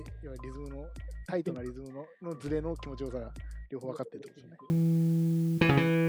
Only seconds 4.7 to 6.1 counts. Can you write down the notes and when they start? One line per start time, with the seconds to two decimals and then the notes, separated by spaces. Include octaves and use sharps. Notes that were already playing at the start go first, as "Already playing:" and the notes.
Already playing: E3
5.61 E3
5.69 C#3
5.77 E3